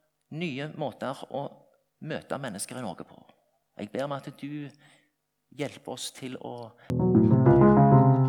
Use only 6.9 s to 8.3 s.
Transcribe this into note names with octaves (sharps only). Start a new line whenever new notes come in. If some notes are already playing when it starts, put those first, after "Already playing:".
Already playing: E1
F#3
A2
C3
C#2
G#3
C#3
C3